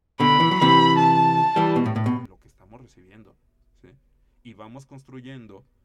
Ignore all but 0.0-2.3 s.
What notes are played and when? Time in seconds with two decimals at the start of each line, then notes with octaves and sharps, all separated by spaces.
0.20 B2 D3 B5
0.40 E3
0.51 F#3
0.59 C3 E3 B5
0.98 A5
1.56 E3 G3
1.76 B2
1.86 A2
1.96 A2
2.06 B2